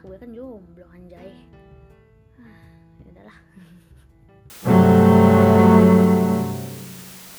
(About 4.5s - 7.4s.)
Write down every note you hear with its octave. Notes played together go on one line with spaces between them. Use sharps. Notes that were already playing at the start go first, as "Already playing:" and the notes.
G2 C3 F#3 A3